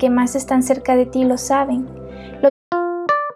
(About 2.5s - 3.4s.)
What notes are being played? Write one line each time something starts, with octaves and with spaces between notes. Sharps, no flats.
F4
D5